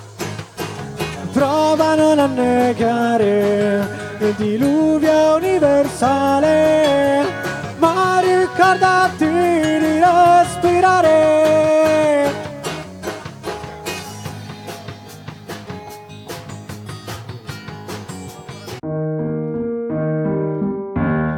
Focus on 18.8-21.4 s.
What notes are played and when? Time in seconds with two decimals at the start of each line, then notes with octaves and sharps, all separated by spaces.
18.83 D#3
19.19 A#3
19.54 A#3
19.90 D#3
20.25 G3
20.61 G3
20.96 D#2